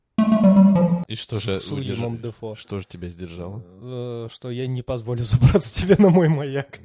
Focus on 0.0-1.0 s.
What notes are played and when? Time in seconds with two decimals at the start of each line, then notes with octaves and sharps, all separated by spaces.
0.18 A3
0.32 A3
0.43 G3
0.56 G3
0.75 F3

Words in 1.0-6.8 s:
И что же, с удерж- Дефо. что же тебя сдержало? Э, Что я не позволю забраться тебе на мой маяк.